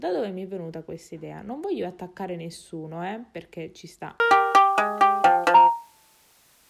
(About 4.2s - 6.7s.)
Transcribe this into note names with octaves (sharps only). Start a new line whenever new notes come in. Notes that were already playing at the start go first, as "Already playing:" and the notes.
Already playing: A#4
G4
G4
G#3
G4
F3 G5
F3
A#5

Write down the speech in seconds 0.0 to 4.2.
Da dove mi è venuta questa idea? Non voglio attaccare nessuno, eh, perché ci sta.